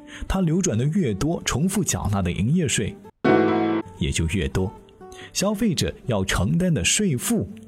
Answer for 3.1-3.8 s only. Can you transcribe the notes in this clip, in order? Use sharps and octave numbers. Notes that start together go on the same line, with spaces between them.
G#2 E3 A3 F#4
E4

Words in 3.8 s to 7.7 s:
也就越多，消费者要承担的税负